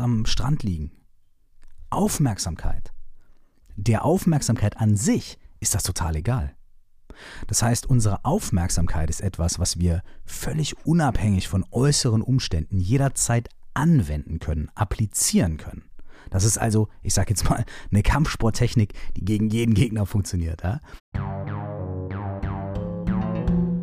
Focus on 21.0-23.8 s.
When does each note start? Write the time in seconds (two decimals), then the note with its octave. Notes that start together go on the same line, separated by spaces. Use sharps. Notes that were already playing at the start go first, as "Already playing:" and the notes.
21.14 G2 D3
21.47 G#2
21.78 F#2
22.11 G2
22.19 G#2
22.25 G2
22.43 G2 D#3
22.74 G#2 F3
23.07 A2 F#3
23.21 F3
23.35 B2 E3
23.47 F3